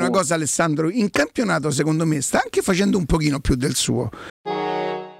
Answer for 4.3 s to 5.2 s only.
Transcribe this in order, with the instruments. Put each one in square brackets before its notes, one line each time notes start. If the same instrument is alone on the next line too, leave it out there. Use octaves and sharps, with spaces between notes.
[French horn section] D#3 F#3 [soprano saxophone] G#4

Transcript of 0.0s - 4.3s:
una punti. cosa Alessandro, in campionato secondo me sta anche facendo un pochino più del suo,